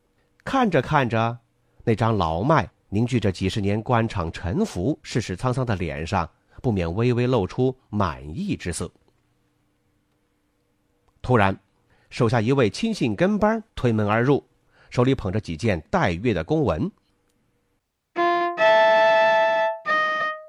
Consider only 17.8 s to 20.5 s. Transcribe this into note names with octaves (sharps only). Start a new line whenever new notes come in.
F4
E5 A5
D#5